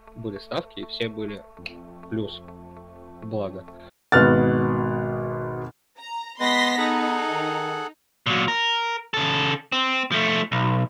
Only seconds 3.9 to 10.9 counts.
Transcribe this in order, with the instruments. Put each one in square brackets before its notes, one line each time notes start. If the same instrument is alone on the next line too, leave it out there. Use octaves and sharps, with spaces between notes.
[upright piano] G#1 B2 B3 F6 F#6 A6
[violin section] A#5
[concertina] G#3 B4 [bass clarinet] B3 [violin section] C6 A#6 B6
[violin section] D#4 [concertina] G#4 A4 F#5
[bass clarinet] D#3
[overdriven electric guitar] A#2 F#3
A#4
C#3 A4
C4
F3 A3
B1